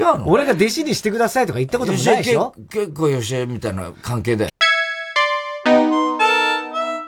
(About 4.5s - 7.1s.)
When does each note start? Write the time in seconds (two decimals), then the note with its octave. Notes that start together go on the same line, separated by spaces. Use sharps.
4.61 E5 G#6 C#7
5.16 D5 C6
5.65 B3 D#4 G4
5.91 C6
6.20 A4 A#4 A5
6.73 E5